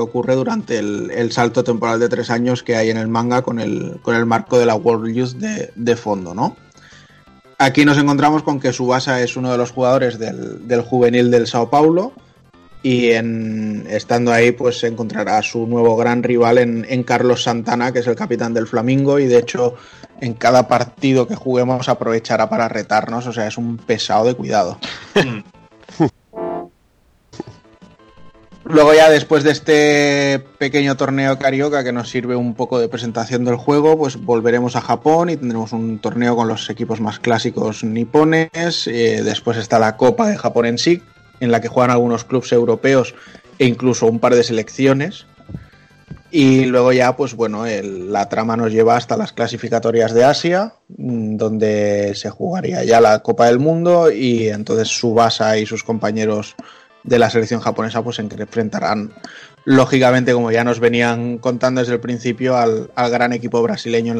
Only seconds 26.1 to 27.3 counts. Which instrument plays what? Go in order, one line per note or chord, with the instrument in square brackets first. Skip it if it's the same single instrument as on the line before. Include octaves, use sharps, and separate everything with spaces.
[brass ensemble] F2 E3 G3 D4 F4 [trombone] A3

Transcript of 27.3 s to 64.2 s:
Luego ya después de este pequeño torneo carioca que nos sirve un poco de presentación del juego, pues volveremos a Japón y tendremos un torneo con los equipos más clásicos nipones. Eh, después está la Copa de Japón en sí, en la que juegan algunos clubes europeos e incluso un par de selecciones. Y luego ya, pues bueno, la trama nos lleva hasta las clasificatorias de Asia, mm, donde se jugaría ya la Copa del Mundo y entonces Subasa y sus compañeros de la selección japonesa pues se enfrentarán lógicamente como ya nos venían contando desde el principio al, al gran equipo brasileño en